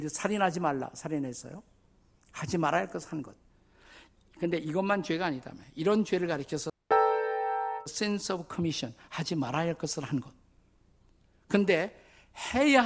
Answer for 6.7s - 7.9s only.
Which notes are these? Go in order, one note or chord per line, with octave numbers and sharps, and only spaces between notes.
A4 B4 D5 G5 A#5 E6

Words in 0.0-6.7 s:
들어 살인하지 말라 살인했어요. 하지 말아야 할 것을 한 것. 근데 이것만 죄가 아니다며. 이런 죄를 가리켜서